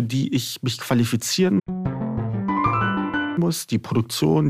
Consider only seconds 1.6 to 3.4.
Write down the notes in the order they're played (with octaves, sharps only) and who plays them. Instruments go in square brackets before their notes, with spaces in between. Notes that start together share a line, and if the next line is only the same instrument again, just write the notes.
[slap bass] F#3
C3
A3
A2
G3
[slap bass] D4 [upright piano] B5
[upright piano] C6
[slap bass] A2 [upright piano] D6
[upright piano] E6
[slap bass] G3 [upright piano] F#6
[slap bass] D4
[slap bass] D4 [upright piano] F#6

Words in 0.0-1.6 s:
die ich mich qualifizieren